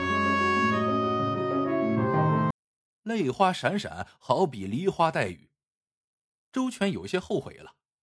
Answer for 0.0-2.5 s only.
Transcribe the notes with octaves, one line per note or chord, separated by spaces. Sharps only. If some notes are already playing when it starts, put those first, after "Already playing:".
Already playing: F#2 C#5
G#3
C#4
F#4
A2
F#3 D#5
C#4
F#4
C#3
F#3 D#5
C#4
E4 C#5
A2
C3 C5
D#3
A3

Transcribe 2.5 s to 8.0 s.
泪花闪闪，好比梨花带雨。周全有些后悔了，